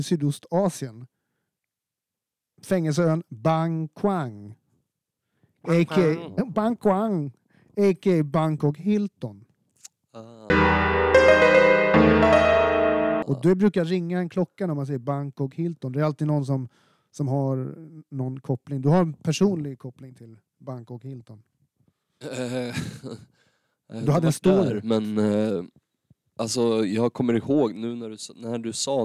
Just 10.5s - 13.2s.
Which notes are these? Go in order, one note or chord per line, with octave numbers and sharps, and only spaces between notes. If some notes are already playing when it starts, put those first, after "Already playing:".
Already playing: E2 D#3 G3 B4
C5
D#5
B4
C5
E2 D#3 A3
E5
D#5